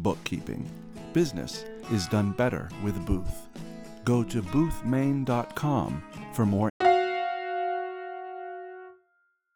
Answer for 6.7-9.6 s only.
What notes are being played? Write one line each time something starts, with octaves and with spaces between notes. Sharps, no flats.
F#4 F5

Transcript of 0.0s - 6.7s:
bookkeeping. Business is done better with Booth. Go to boothmaine.com for more